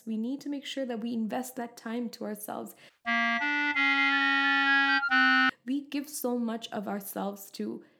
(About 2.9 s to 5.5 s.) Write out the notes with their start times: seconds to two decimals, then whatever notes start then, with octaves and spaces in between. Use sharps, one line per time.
3.06 A#3 B6
3.40 D4
3.66 B6
3.74 C#4 C7
3.97 C7
4.11 A6
4.20 A#6
4.43 A6
4.65 G#6
4.88 G6
5.01 F6
5.10 C4 F#6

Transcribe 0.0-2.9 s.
We need to make sure that we invest that time to ourselves.